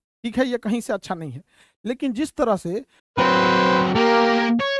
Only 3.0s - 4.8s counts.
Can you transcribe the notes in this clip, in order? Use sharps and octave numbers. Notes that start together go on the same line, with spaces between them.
F#3 C4 B4 C5
A#3 G4 A#4
C#5